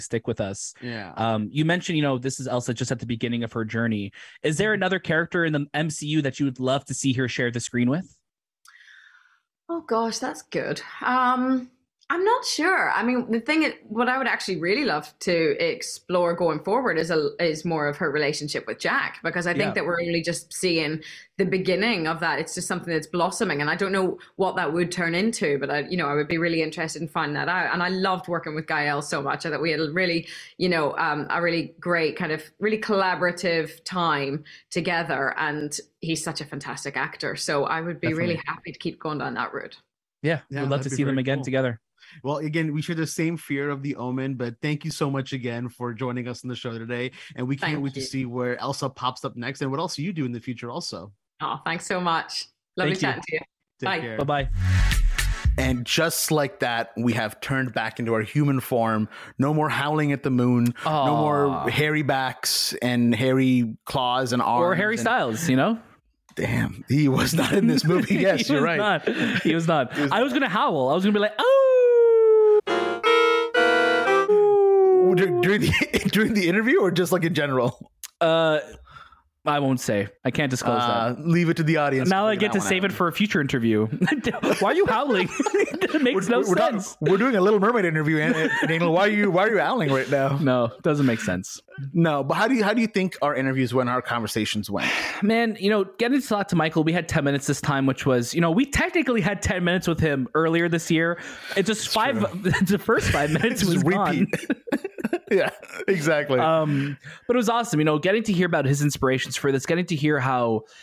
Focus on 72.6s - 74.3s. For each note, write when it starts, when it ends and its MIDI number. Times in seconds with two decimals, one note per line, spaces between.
72.67 72.94 45
72.67 72.94 54
72.67 72.94 58
72.67 72.94 65
72.67 72.94 68
73.04 73.44 64
73.04 73.44 69
73.04 73.44 70
73.55 74.00 47
73.55 74.00 57
73.55 74.00 58
73.55 74.00 64
73.55 74.00 71
74.06 74.22 52
74.06 74.22 60
74.06 74.22 67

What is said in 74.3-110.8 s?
during the during the interview or just like in general? Uh, I won't say. I can't disclose uh, that. Leave it to the audience. Now I get to save out. it for a future interview. why are you howling? it makes we're, no we're sense. we're doing a Little Mermaid interview, Daniel. Why are you Why are you howling right now? No, doesn't make sense. No, but how do you How do you think our interviews went? Our conversations went? Man, you know, getting to talk to Michael, we had ten minutes this time, which was, you know, we technically had ten minutes with him earlier this year. It's just it's five. the first five minutes was repeat. gone. yeah, exactly. Um, but it was awesome, you know, getting to hear about his for this, getting to hear how,